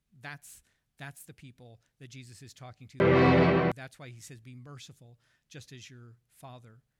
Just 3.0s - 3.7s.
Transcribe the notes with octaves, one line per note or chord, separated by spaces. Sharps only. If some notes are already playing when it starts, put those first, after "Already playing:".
Already playing: F2 C3 E3 G3
E4 F#4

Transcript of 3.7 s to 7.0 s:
That's why he says, Be merciful, just as your Father